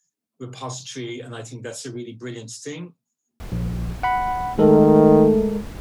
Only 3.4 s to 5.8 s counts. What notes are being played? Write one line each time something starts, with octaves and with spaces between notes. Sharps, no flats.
A#1
F#5 B5
D#3 G#3 A3 A4 A#4